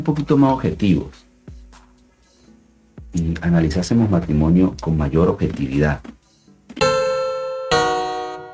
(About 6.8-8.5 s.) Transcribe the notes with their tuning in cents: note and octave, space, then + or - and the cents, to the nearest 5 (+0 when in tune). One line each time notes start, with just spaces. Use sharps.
A4 +25 C5 +0 A5 +0
D#4 +0 F#4 +0 A#4 +40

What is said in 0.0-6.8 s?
un poquito más objetivos y analizásemos matrimonio con mayor objetividad,